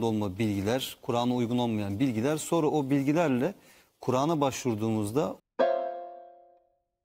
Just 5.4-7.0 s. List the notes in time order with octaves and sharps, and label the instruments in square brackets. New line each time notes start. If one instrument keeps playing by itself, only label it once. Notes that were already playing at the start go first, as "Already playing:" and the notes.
[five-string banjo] F4 C5 C#5 E5 F5